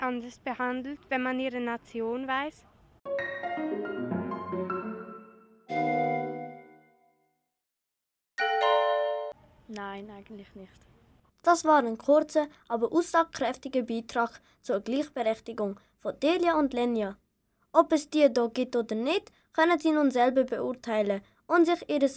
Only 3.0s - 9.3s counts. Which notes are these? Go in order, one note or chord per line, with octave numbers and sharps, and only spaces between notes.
C#5
A#6
F5
D#4
G#3
F6
B2
F#2
C6
F#3
E6
A3
D#2 B3 B4 F5 F#5
A4 F5 G5 F#6 A#6
D5 F5 A#5 C6